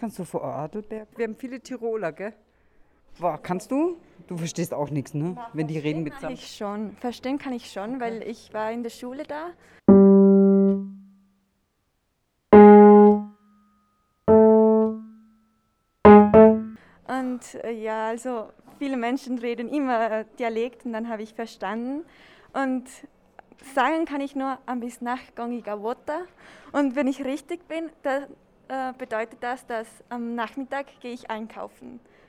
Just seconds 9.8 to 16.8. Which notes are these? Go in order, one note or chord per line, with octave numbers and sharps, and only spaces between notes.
G3
G#3
A3
G#3
A3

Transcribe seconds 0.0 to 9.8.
Kannst du Vorarlberg? Wir haben viele Tiroler, gell? Boah, kannst du? Du verstehst auch nichts, ne? Wenn die reden mit Kann ich schon. Verstehen kann ich schon, weil ich war in der Schule da.